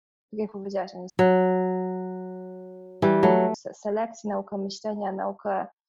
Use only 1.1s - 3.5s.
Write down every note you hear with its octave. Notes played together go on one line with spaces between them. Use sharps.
F#3
E3 G3
F#3 A3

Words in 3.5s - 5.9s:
selekcji, naukę myślenia, naukę